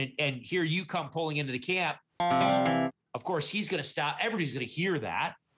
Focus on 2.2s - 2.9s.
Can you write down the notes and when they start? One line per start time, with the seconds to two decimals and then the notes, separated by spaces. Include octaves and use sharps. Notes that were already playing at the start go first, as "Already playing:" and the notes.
Already playing: F3
2.30 C3
2.41 G3
2.48 F3
2.65 E3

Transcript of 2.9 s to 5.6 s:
Of course, he's going to stop. Everybody's going to hear that